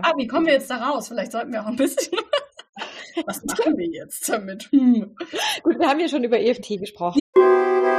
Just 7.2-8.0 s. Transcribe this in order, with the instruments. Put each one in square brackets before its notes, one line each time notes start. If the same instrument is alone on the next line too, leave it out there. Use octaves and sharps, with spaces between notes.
[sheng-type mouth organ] B3 E4 G4 C5 [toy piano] F#4
[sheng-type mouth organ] B3 E4 G4 C5